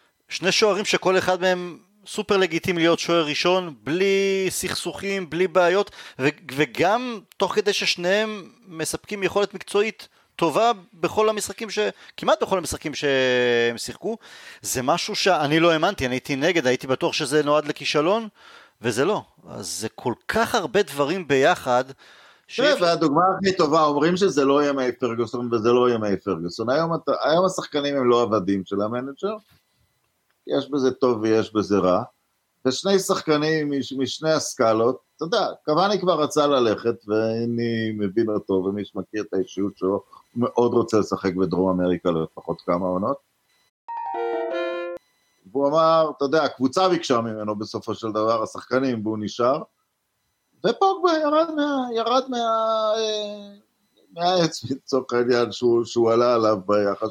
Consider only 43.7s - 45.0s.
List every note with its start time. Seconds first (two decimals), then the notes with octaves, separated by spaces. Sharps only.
43.88 A#5
43.97 A5
44.06 G5
44.14 F4 A#4 F5
44.33 E4 E5
44.51 F4 C5
44.69 C5